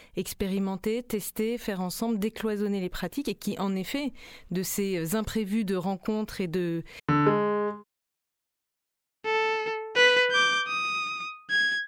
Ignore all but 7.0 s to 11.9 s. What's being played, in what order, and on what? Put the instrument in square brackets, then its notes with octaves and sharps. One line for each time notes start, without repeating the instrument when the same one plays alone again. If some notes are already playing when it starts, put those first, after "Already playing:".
[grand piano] D3
G#3
[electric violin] A4
B4 B6
D6 G6
D#6
G#6